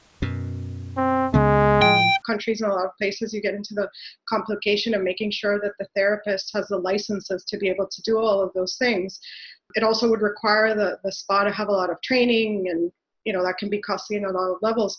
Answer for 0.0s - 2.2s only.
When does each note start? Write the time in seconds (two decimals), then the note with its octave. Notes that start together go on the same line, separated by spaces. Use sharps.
0.22 F#2 B2
0.97 C4
1.34 C#2 C#3 G#3 B3
1.82 A2 F3 G5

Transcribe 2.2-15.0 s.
countries and a lot of places, you get into the complication of making sure that the therapist has the licenses to be able to do all of those things. It also would require the, the spa to have a lot of training, and, you know, that can be costly on a lot of levels.